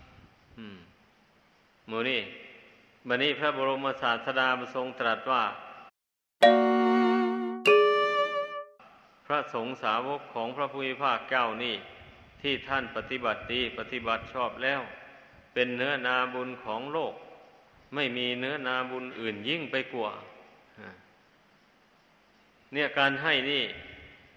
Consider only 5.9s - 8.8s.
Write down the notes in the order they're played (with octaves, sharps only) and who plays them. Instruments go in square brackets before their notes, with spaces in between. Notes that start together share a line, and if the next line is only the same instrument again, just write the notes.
[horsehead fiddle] A#3 F#4 [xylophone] D5 F5
[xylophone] G#4 F7 [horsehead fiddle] D5